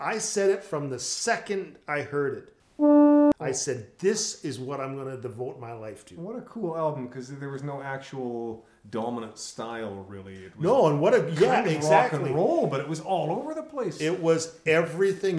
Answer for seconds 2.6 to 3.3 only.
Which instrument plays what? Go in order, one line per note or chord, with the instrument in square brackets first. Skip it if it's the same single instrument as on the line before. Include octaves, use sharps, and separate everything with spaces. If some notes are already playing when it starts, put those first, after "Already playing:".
[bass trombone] D4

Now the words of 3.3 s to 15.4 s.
I oh. said, "This is what I'm going to devote my life to." What a cool album because there was no actual dominant style really. It was No, and what a yeah, exactly. rock and roll, but it was all over the place. It was everything.